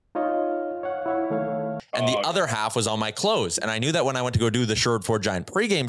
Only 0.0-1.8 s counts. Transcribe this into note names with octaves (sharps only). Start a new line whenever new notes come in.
D#4 F4 C#5 D#5 F5
C#5 F5 F#5
E4 C#5 E5
D#3 A3 C#5 F5